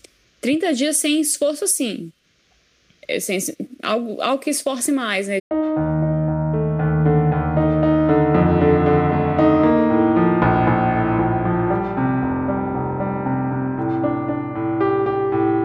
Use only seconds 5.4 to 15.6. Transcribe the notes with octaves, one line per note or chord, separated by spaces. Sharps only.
D#4
D#2
D#4
D#2
A3
D#2
D3
D#2
D#4
D#4
D3
F2
D3
D3
A3
D#4
A#3
A2
F3
A#1
A#1
A2
A#1
F3
G3
C3
F1
G3
F1
G3
C3
C3
A2
D4
D4
A2
G4
G4
A2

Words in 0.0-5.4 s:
30 dias sem esforço, assim. Sem, algo, algo que esforce mais, né?